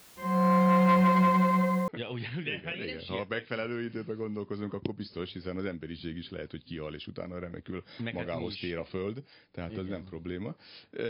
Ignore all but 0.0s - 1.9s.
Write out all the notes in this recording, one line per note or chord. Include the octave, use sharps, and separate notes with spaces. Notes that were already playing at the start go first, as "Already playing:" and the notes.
F#3 C5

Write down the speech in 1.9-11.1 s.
Ja, úgy, de, igen, igen. Ha megfelelő időben gondolkozunk, akkor biztos, hiszen az emberiség is lehet, hogy kihal, és utána remekül Meg hát magához tér a föld, tehát igen. az nem probléma.